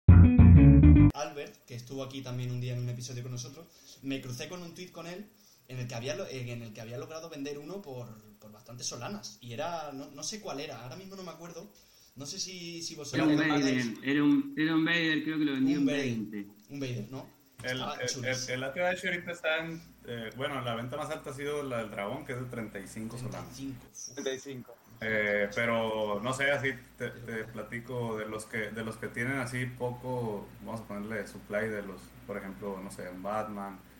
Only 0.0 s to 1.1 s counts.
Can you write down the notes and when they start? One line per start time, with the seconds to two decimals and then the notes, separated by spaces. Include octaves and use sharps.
0.08 A1 F2
0.24 B3
0.38 A#1 F2 F3 A#3
0.55 C#2 D3 A3 C#4
0.83 D#2 D4
0.96 G1 D4